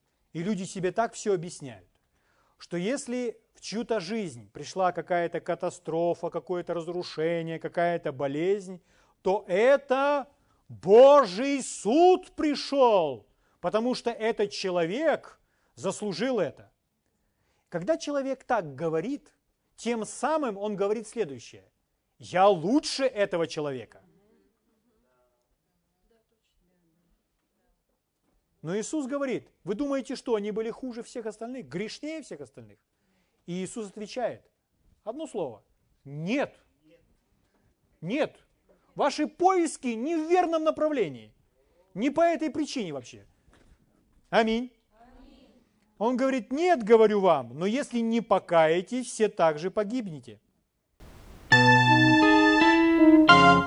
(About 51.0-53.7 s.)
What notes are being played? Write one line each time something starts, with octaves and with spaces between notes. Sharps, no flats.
B2 B3 A5
D#4
G#4
E4
D#4
F2 C#3 F5 C6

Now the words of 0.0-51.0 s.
И люди себе так все объясняют. Что если в чью-то жизнь пришла какая-то катастрофа, какое-то разрушение, какая-то болезнь, то это Божий суд пришел, потому что этот человек заслужил это. Когда человек так говорит, тем самым он говорит следующее. Я лучше этого человека. Но Иисус говорит, вы думаете, что они были хуже всех остальных, грешнее всех остальных? И Иисус отвечает, одно слово, нет. Нет. Ваши поиски не в верном направлении. Не по этой причине вообще. Аминь. Он говорит, нет, говорю вам, но если не покаетесь, все также погибнете.